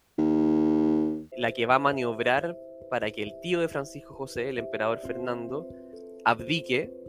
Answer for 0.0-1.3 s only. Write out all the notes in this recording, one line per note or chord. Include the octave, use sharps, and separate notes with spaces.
D#2